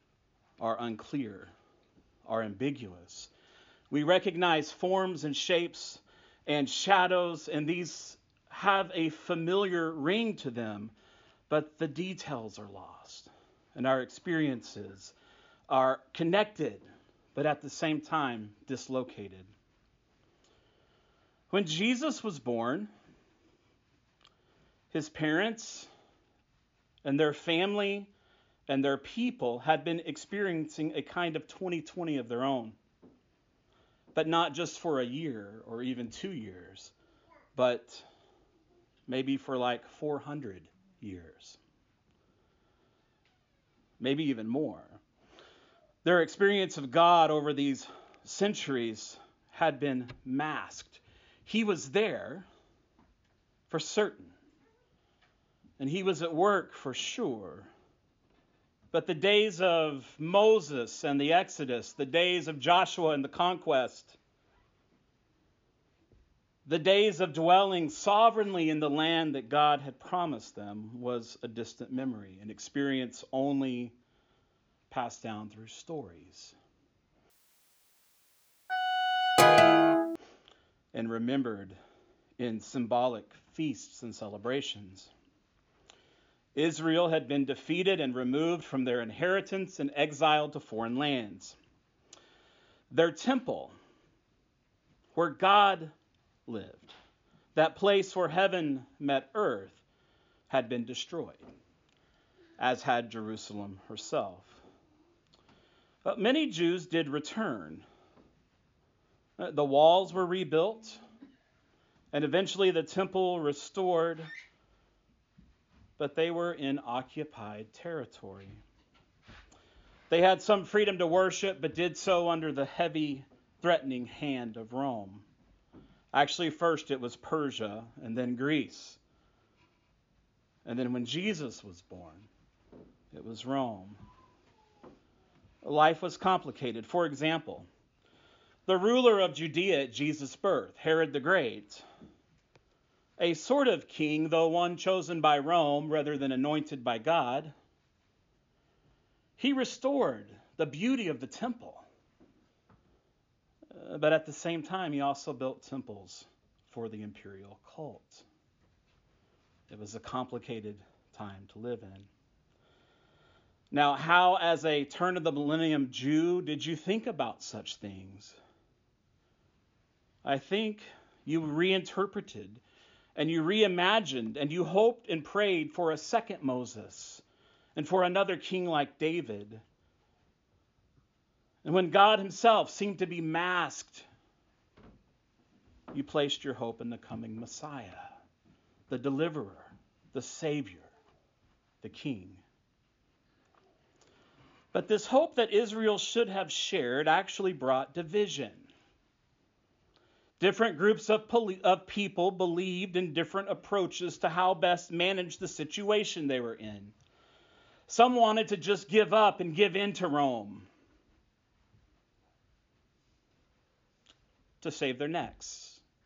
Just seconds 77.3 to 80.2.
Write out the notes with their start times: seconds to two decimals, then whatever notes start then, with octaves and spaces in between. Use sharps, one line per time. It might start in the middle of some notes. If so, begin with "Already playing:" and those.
78.71 F#5
79.38 D#3 F4 G#4 B4
79.58 E4